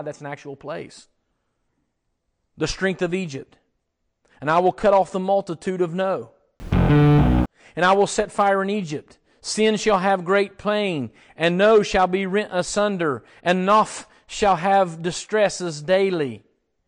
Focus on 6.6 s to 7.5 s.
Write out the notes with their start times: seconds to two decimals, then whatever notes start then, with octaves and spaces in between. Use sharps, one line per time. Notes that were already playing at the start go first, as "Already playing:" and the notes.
6.72 F1
6.89 D3
7.18 B1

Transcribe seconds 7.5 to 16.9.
And I will set fire in Egypt. Sin shall have great pain, and No shall be rent asunder, and Noph shall have distresses daily.